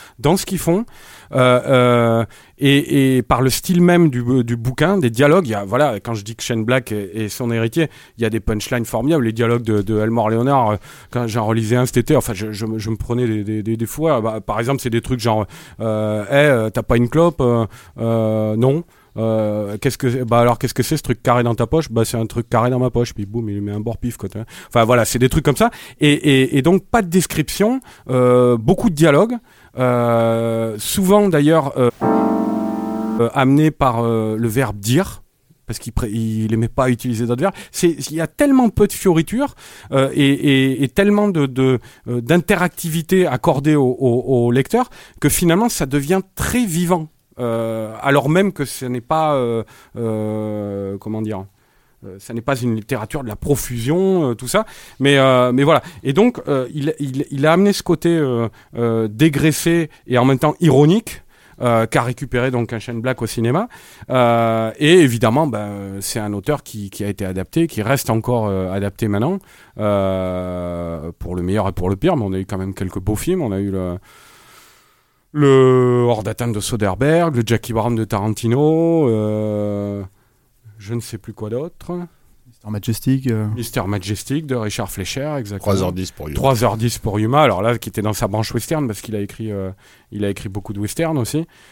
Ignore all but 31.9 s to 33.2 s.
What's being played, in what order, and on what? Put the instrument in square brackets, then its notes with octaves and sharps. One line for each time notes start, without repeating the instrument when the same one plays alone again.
[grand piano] A2 G3 C4 D#4 A4 [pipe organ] A#3
[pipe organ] A3